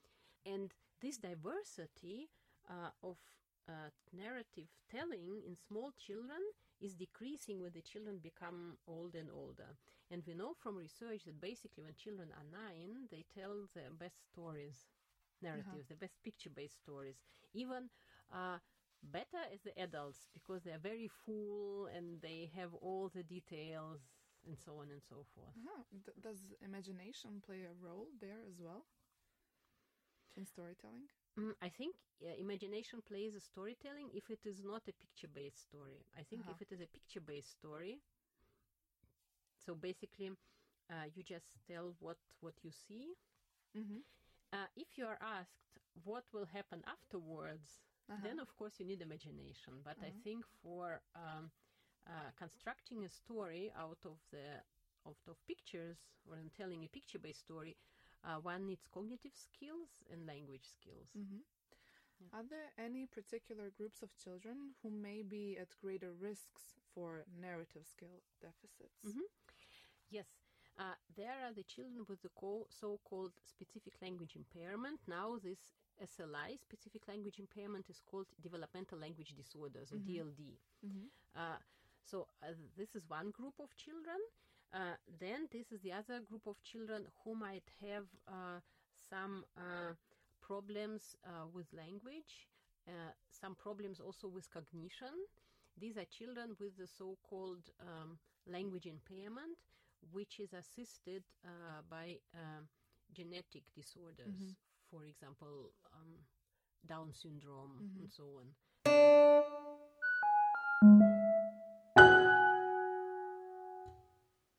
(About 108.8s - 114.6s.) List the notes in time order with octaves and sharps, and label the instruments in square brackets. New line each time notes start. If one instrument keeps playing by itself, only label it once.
[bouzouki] D4
[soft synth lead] F#6
G#5
F6
G#3
E5
[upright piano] F#4 G#5 F#6